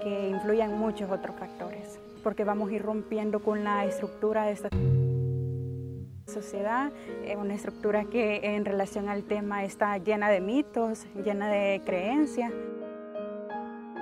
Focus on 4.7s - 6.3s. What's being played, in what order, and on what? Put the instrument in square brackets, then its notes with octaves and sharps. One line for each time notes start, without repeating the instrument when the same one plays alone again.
[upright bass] F#2 C3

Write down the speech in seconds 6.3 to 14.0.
sociedad, eh, una estructura que en relación al tema está llena de mitos, llena de creencias